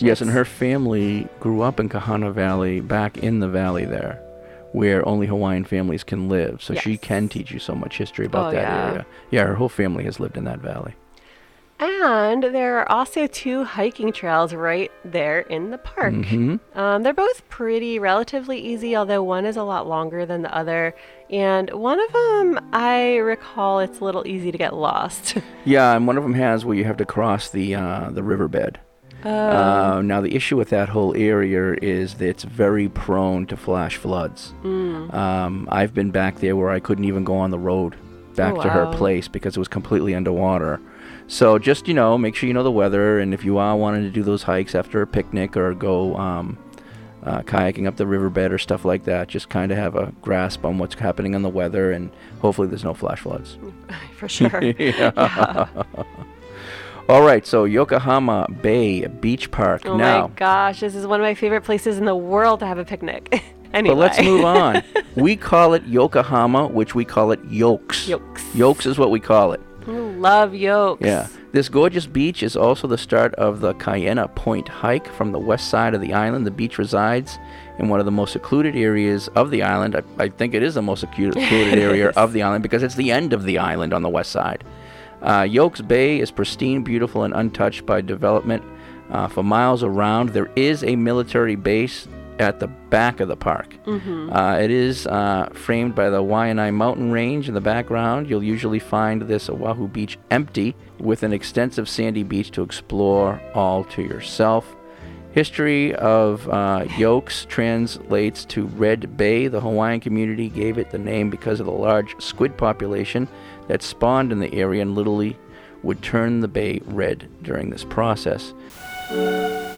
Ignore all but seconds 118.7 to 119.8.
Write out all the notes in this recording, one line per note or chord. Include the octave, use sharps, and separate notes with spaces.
F#5
F#3 A3 D4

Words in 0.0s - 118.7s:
Yes, and her family grew up in Kahana Valley, back in the valley there, where only Hawaiian families can live. So she can teach you so much history about Oh, that yeah. area. Yeah, her whole family has lived in that valley. And there are also two hiking trails right there in the park. Mhm. Um, they're both pretty relatively easy, although one is a lot longer than the other. And one of them, I recall, it's a little easy to get lost. Yeah, and one of them has where you have to cross the uh, the riverbed. Oh. Uh, now the issue with that whole area is that it's very prone to flash floods. Mm. Um, I've been back there where I couldn't even go on the road back Oh, to her place because it was completely underwater. So just you know, make sure you know the weather, and if you are wanting to do those hikes after a picnic or go um, uh, kayaking up the riverbed or stuff like that, just kind of have a grasp on what's happening on the weather, and hopefully there's no flash floods. For sure. Yeah. Yeah. All right, so Yokohama Bay Beach Park Oh now. my gosh, this is one of my favorite places in the world to have a picnic. anyway. But let's move on. we call it Yokohama, which we call it Yokes. Yokes. Yokes is what we call it. Love yokes. Yeah. This gorgeous beach is also the start of the Kaena Point hike from the west side of the island. The beach resides in one of the most secluded areas of the island. I, I think it is the most secluded secluded area of the island because it's the end of the island on the west side. Uh, Yokes Bay is pristine, beautiful, and untouched by development uh, for miles around. There is a military base at the back of the park. Mhm. Uh, it is uh, framed by the Waianae mountain range in the background. You'll usually find this Oahu beach empty with an extensive sandy beach to explore all to yourself. History of uh, Yokes translates to Red Bay. The Hawaiian community gave it the name because of the large squid population that spawned in the area and literally would turn the bay red during this process.